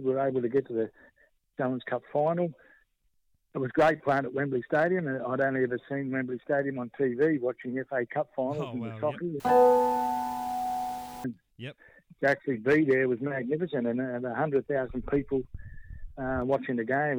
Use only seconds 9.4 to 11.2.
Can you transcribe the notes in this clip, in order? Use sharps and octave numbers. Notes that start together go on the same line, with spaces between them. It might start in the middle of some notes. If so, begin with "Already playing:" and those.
B3 G#5 A5